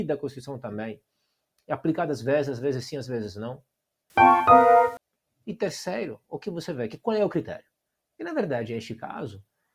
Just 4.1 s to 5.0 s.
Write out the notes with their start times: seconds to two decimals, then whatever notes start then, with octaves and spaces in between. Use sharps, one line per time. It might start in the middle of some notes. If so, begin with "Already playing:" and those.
4.17 F4 G5 A5 C#6
4.47 A#4 B4 F5 D#6